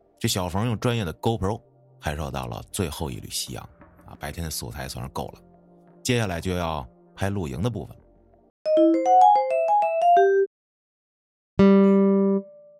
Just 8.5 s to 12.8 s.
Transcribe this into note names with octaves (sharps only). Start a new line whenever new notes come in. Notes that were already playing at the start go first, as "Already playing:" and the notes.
D#5
E4
C5
F#5
G#5
C5
E5
G#5
E5
F5
G4
G3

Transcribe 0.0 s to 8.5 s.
这小冯用专业的 GoPro 拍摄到了最后一缕夕阳，啊，白天的素材算是够了，接下来就要拍露营的部分。